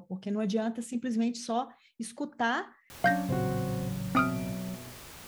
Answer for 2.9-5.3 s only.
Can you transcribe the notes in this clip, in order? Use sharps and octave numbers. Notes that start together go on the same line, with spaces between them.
F#3 C#4 D4 F5 G6 A#6
A1 A#2 C#3 C4 F#4
B2 C4 E5 D#6 F6 D7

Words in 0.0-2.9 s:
Porque não adianta simplesmente só escutar,